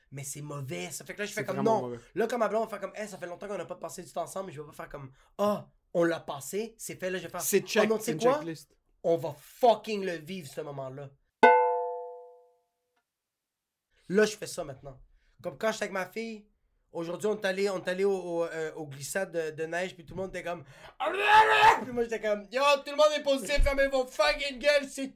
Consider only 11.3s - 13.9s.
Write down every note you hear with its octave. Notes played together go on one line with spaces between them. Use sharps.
B4 F5 A5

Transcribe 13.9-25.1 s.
Là, je fais ça maintenant. Comme quand j'étais avec ma fille, aujourd'hui, on est allé, on est allé au, au, euh, au glissade de, de neige, puis tout le monde était comme. Puis moi, j'étais comme, yo, tout le monde est positif, fermez vos fucking gueules, c'est